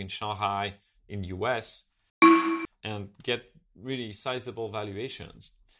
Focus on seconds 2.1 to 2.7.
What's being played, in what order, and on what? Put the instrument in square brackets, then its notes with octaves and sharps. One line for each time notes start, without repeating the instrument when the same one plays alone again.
[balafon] E4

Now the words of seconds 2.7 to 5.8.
and get really sizable valuations.